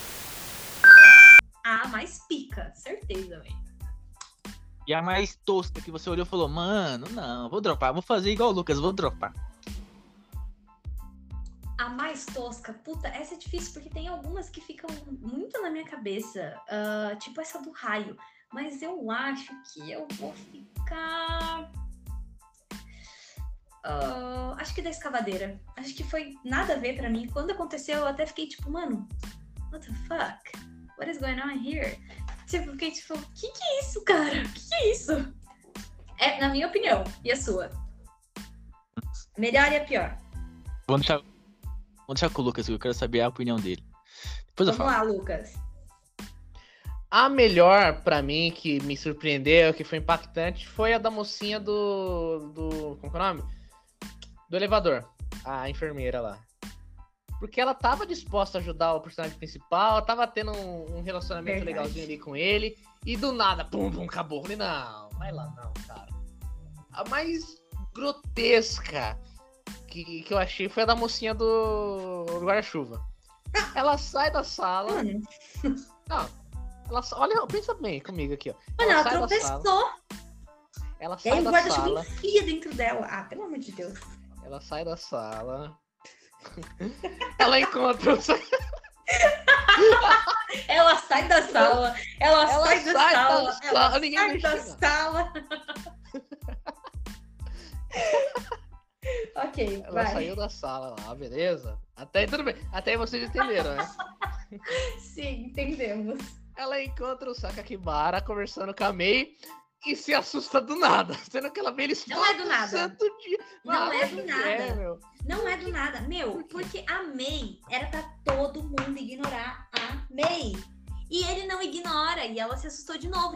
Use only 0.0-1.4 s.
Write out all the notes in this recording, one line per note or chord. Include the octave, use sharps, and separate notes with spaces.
G6
F#6
D#7
D7